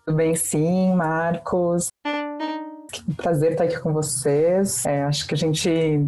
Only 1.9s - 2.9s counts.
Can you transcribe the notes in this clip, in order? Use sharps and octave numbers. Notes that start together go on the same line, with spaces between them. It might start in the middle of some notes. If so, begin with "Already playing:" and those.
D4
D#4